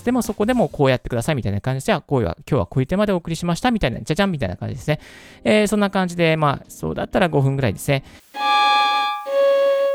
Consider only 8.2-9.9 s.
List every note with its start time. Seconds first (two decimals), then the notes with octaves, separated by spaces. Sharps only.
8.38 G#5 D6
9.29 C#5